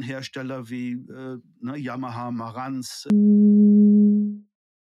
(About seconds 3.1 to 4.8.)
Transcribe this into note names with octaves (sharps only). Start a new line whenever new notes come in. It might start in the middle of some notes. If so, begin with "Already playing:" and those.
Already playing: G#3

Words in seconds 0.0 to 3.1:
Hersteller wie äh, ne, Yamaha, Marantz,